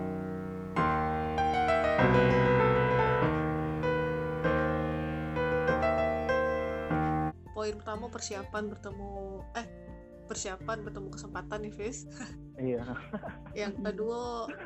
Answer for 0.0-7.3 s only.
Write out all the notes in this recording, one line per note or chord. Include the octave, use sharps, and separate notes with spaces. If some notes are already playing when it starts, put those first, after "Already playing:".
Already playing: F#2 D#3
D#2 D#3 C6
G5
F#5
E5
D#5
C2 B2 C5
B4
B4
B4
A4
B4
B4
A4
B4
D#2 D#3
B4
D#2 D#3 C5
B4
B4
D#2 D#3 C5
E5
E5
C5
D#2 D#3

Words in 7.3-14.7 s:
poin pertama persiapan bertemu eh persiapan bertemu kesempatan nih Fis. Iya. Yang kedua